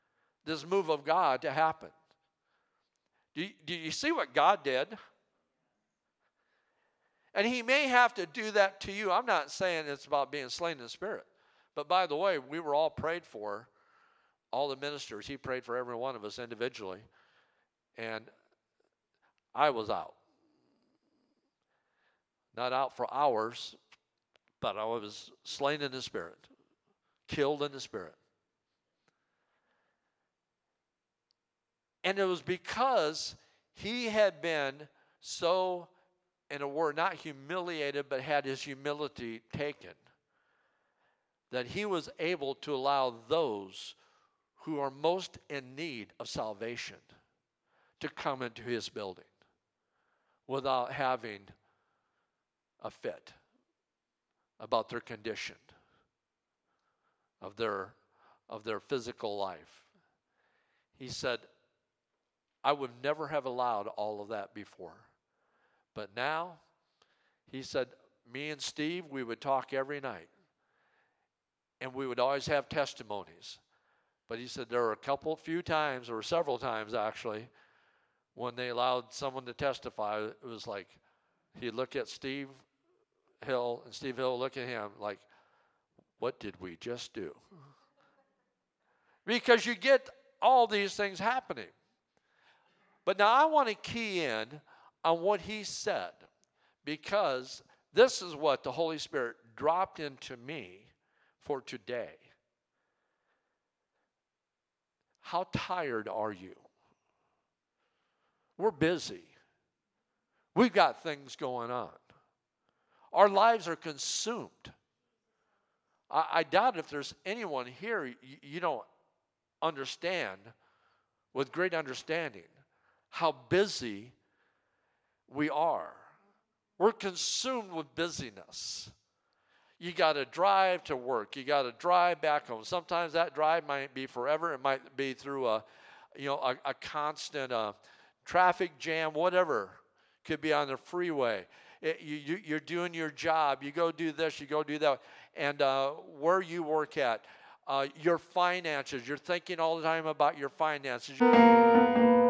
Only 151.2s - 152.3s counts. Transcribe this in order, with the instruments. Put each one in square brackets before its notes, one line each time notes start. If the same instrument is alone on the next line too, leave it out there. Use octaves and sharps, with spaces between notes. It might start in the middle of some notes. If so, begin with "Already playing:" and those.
Already playing: [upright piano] B3 [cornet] A#4
[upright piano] A#3
B3
[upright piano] A#3 [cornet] B4